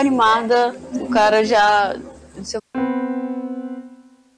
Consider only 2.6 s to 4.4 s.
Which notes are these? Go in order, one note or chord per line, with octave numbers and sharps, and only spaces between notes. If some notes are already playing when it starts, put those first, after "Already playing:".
B3 C4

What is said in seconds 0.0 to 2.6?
animada. O cara já seu